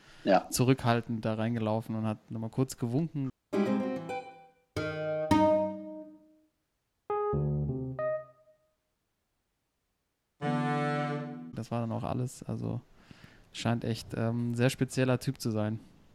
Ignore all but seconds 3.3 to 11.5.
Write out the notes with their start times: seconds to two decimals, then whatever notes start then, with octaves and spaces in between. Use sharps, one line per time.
3.53 G3 G#3 D#4 E4 F#4 G4
3.65 C3 G#3 C4
3.80 C4 F#4
3.96 E3
4.09 B4 G5
4.77 D#3
5.31 D#4
7.10 G#4
7.33 D2
7.69 C3
7.99 D#5
10.43 D3 E3 B3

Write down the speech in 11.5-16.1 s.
Das war dann auch alles. Also scheint echt ähm, ein sehr spezieller Typ zu sein.